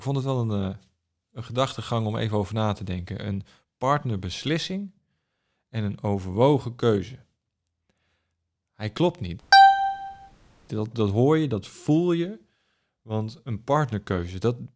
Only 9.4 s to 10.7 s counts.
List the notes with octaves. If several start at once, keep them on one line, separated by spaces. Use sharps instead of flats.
G5